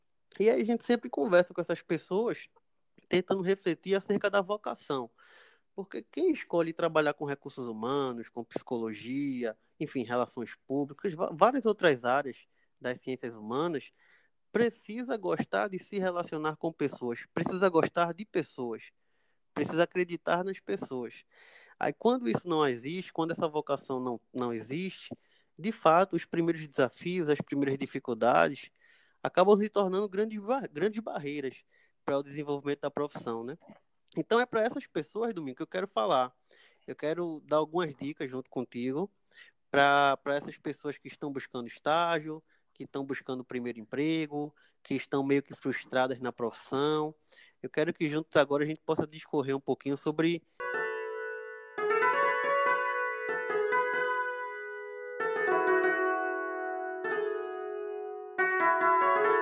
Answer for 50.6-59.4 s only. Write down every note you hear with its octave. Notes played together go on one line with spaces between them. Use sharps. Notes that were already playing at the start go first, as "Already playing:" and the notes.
Already playing: B4 C#5
A4
G#4
A4
B4
C#5
B4
C#5
B4
A4
G#4
B4
B4
A4
G#4
E4 F#4
F#4
F#4
A4
G#4
F#4
E4
E4
C#5
G#4
A4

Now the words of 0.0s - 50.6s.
E aí a gente sempre conversa com essas pessoas tentando refletir acerca da vocação. Porque quem escolhe trabalhar com recursos humanos, com psicologia, enfim, relações públicas, várias outras áreas das ciências humanas, precisa gostar de se relacionar com pessoas, precisa gostar de pessoas, precisa acreditar nas pessoas. Aí, quando isso não existe, quando essa vocação não, não existe, de fato, os primeiros desafios, as primeiras dificuldades acabam se tornando grandes, grandes barreiras para o desenvolvimento da profissão, né? Então é para essas pessoas, Domingo, que eu quero falar. Eu quero dar algumas dicas junto contigo para essas pessoas que estão buscando estágio, que estão buscando o primeiro emprego, que estão meio que frustradas na profissão. Eu quero que juntos agora a gente possa discorrer um pouquinho sobre